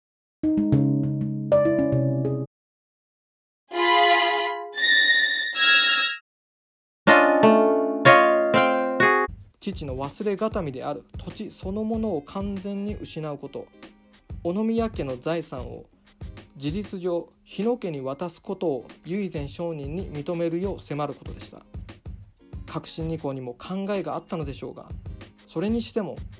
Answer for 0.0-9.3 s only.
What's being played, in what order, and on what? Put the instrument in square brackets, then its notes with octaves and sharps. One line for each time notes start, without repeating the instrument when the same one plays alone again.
[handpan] D#4
G#3
C#3
C#3
G#3
D5
E4
C#4
C3
G#4
[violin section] F4 G#4 B5
A6 A#6
E6 F6 G#6 A#6
[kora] C#4 D4 F4 D#5
A3
F4 C#5 D#5 F5
C4 F5 G5
F#4 G#4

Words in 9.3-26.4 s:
父の忘れがたみである土地そのものを完全に失うこと小宮家の財産を事実上日野家に渡すことを唯前上人に認めるよう迫ることでした。革新二皇にも考えがあったのでしょうがそれにしても